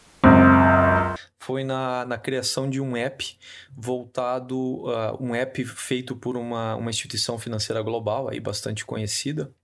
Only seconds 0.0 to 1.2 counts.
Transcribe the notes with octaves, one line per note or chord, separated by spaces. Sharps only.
C#2 F#2 C4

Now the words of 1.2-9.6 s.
foi na, na criação de um app voltado, uh, um app feito por uma, uma instituição financeira global, aí bastante conhecida.